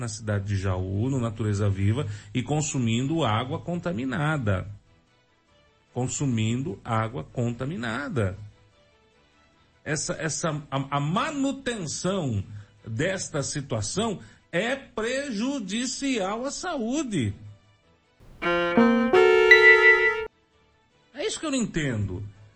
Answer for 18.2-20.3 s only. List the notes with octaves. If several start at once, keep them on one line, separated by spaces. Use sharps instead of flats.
F3
A#3 C4
F#4 A4 A#4
B6